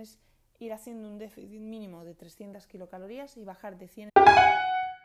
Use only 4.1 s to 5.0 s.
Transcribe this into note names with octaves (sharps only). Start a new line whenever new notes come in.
G4
G#5
F#5